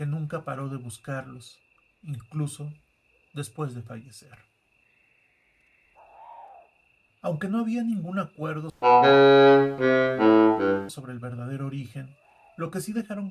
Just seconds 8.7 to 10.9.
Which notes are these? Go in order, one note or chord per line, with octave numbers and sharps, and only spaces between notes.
B2
C#3
C3
A2
G2